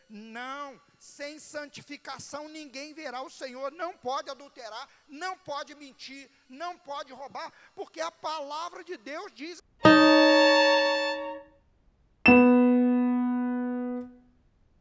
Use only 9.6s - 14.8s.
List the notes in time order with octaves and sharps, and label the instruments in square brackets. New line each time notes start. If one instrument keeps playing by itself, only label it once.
[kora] D#4 [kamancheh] C#5 A#5 [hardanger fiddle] A5
[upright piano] B3 E7